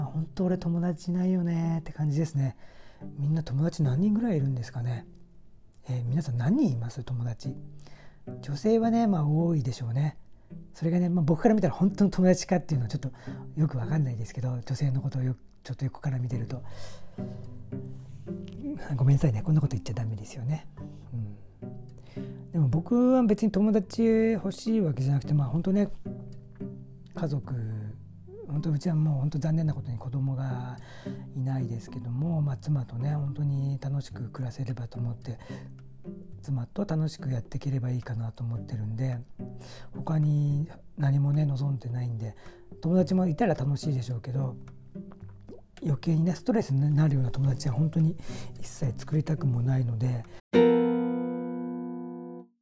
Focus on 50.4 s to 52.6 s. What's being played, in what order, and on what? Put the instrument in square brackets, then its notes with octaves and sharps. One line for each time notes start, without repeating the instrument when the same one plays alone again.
[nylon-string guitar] F3 B3 A4 A#4